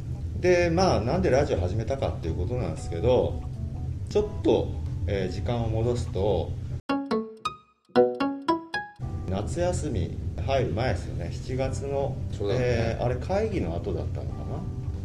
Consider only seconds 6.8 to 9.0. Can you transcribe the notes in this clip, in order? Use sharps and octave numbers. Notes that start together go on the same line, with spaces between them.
C#4
A3
D#6
B2
C#4
E4
G#5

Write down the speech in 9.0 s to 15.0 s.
夏休み入る前ですよね。7月の、ね。えーあれ会議の後だったのかな？